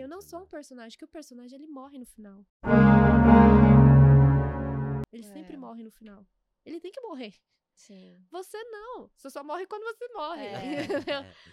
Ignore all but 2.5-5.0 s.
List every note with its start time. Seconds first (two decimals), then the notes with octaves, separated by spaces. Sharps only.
2.66 D2 C#3 G#3 A#3
3.24 G#3 A#3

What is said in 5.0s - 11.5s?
Ele sempre É. morre no final. Ele tem que morrer. Sim. Você não. Você só morre quando você morre. É. entendeu?